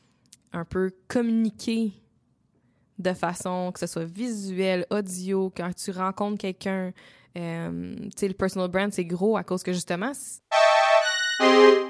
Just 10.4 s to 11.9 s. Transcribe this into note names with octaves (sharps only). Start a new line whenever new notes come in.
D#5 E5 G5 A5 C#6
F#6 A#6
C4 G4 G#4 D#5 C6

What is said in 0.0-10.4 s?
un peu communiquer de façon que ce soit visuel, audio, quand tu rencontres quelqu'un. Euh, tu sais, le personal brand, c'est gros à cause que justement,